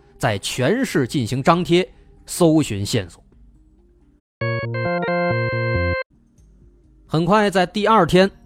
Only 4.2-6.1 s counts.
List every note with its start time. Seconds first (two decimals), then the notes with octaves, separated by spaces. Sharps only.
4.41 A#2 C#5
4.63 A#2
4.74 C5
4.85 F3
5.02 A#4
5.08 F3 C5
5.30 A#2
5.53 A#2
5.75 F2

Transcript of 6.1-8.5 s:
很快，在第二天